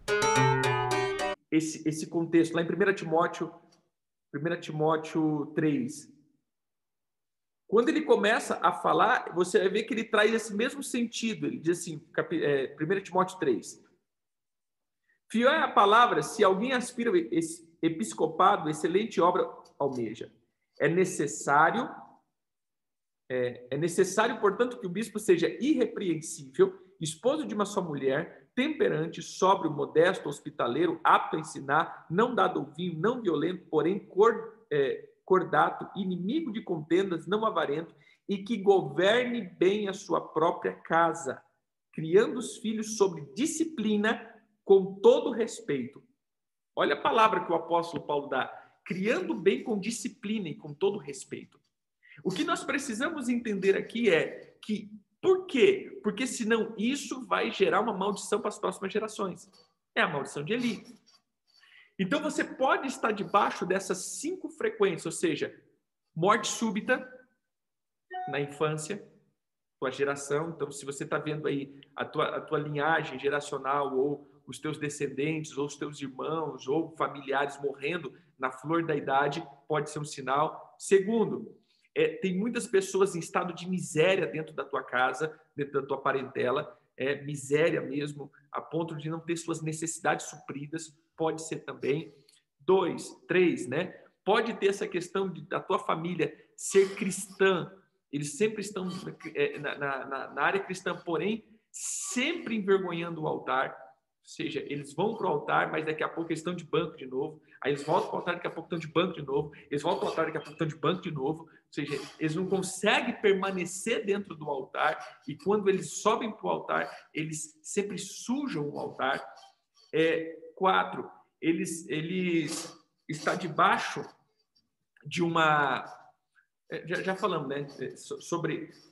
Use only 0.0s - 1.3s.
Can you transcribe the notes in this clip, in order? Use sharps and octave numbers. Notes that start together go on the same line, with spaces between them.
G#3
A4
C3
B2 G#4
D#4 G4
G3 F#4